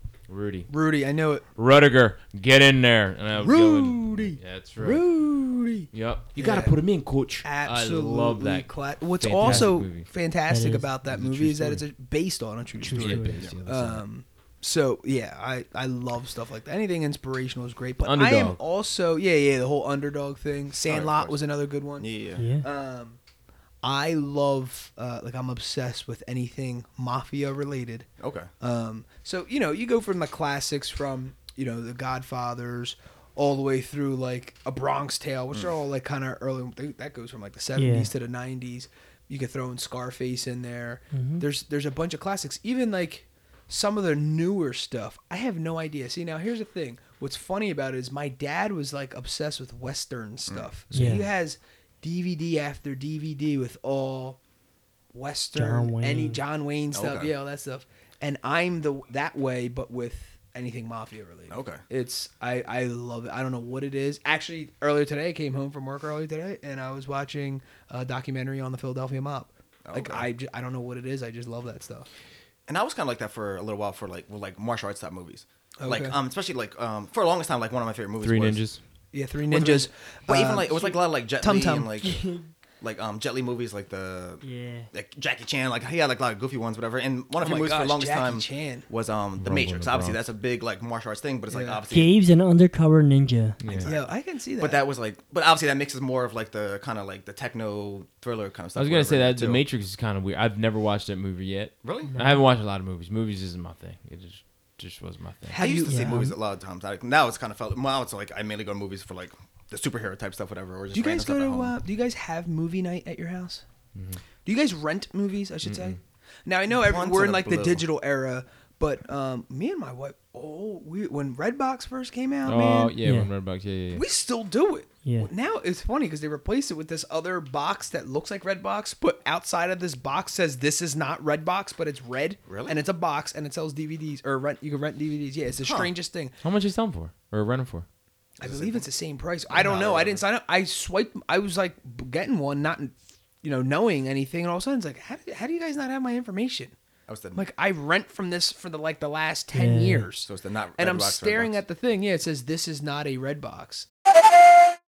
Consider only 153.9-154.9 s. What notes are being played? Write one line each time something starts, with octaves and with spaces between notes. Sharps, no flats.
G5
E5
A5
F5